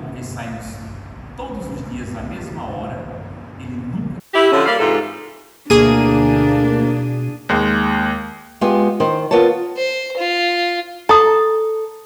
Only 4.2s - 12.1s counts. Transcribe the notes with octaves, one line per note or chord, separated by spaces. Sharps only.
E4 G4
D3 F3 F#3 C#4
G3 A#3 F5
G#2 C3 E3 F4 A4
D2 B2 A#3 D4 G#4 D#7
D#2 G#3
G#3 B3 F4 G4
D#3 C5
B3 F4 A#4 C#5 A5
C5
F4
A4 A#5 D#6